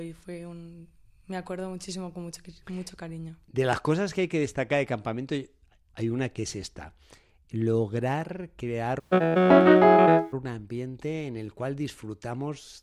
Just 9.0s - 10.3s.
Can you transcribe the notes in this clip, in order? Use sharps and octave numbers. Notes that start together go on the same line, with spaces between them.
F#3
E3
F#3
C#4 E4
D#4 F#4
E4 G#4
F#3
E3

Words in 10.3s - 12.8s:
un ambiente en el cual disfrutamos